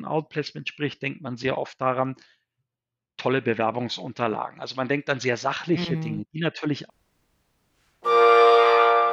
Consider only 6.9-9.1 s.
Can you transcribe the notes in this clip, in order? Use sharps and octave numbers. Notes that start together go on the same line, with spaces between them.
A#2 F3 A#4 D6